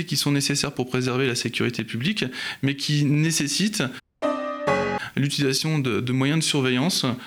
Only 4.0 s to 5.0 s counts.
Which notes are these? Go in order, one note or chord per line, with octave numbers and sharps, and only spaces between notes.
C4 D4 D5 D#5
F#1 G#4 C#5 G#5 B6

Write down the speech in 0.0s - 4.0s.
qui sont nécessaires pour préserver la sécurité publique, mais qui nécessitent